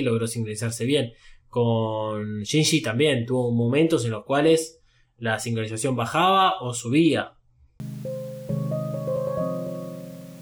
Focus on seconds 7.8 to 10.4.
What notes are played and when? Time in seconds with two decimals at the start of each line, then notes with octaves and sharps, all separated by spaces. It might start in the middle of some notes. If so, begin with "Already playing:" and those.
Already playing: C3 D#3 G#3
8.05 C5
8.49 C3 D#3 G#3 C#5
8.71 D#5
8.94 C#5
9.07 C5
9.16 C#5
9.27 C#5
9.37 F3 C4 D#5
9.67 C#5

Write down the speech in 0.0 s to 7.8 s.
logró sincronizarse bien. Con Shinji también tuvo momentos en los cuales la sincronización bajaba o subía.